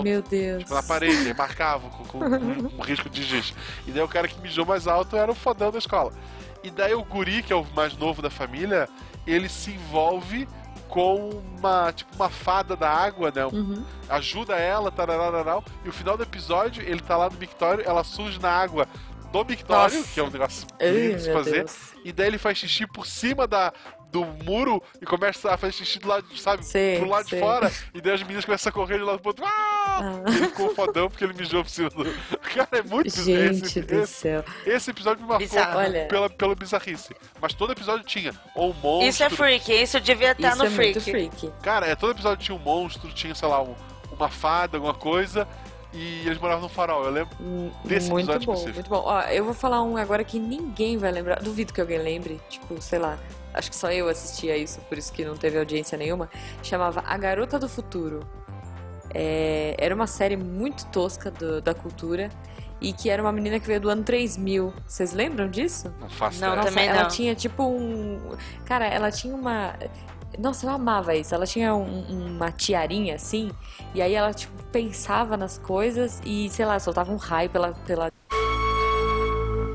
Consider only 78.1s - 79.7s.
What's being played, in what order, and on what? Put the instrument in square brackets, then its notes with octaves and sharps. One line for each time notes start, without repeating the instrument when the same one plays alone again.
[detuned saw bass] A1 [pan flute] A4 [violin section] C#6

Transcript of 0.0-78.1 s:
Meu Deus. Tipo, na parede, marcavam com, com, com, com risco de giz. E daí o cara que mijou mais alto era o fodão da escola. E daí o guri, que é o mais novo da família, ele se envolve com uma, tipo, uma fada da água, né? Uhum. Ajuda ela, tararararau. E o final do episódio, ele tá lá no mictório, ela surge na água do mictório, Nossa. que é um negócio lindo de fazer. Deus. E daí ele faz xixi por cima da, do muro e começa a fazer xixi do lado, sabe, Sei, pro lado sei. de fora. E daí as meninas começam a correr de lado pro outro. Ah! E ele ficou fodão porque ele mijou por cima do. Cara, é muito Gente esse, do esse, céu. esse episódio me marcou Bizarro. Olha. pela, pela bizarrice. Mas todo episódio tinha. Ou um monstro. Isso é freak, isso devia estar Isso no é freak. muito freak. Cara, é, todo episódio tinha um monstro, tinha, sei lá, um- uma fada, alguma coisa. E eles moravam no farol, eu lembro. Hum, Desse muito episódio bom, específico. muito bom. Ó, eu vou falar um agora que ninguém vai lembrar. Duvido que alguém lembre. Tipo, sei lá. Acho que só eu assistia isso, por isso que não teve audiência nenhuma. Chamava A Garota do Futuro. É, era uma série muito tosca do- da cultura. E que era uma menina que veio do ano 3000. Vocês lembram disso? Não faço Não. Nossa, também ela não. tinha tipo um. Cara, ela tinha uma. Nossa, eu amava isso. Ela tinha um- uma tiarinha assim, e aí ela, tipo, pensava nas coisas e, sei lá, soltava um raio pela, pela